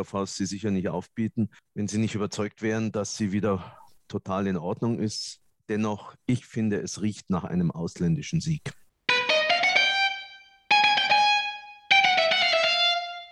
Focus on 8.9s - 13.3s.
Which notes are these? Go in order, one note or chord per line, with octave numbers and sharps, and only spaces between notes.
B4
D#5
F5
F#5
G5
G#5
G#5
G5
G#5
G5
F#5
E5
F#5
F5
E5
F5